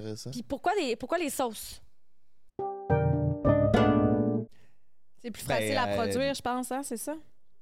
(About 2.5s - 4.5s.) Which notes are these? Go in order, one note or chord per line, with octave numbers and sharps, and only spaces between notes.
G4
F2 B2 D3 A#4 D5 G5
D4
C2 G#2 C#3 C4 D4 D5 D#5
A#2 G#3 A3 B3 D4 F5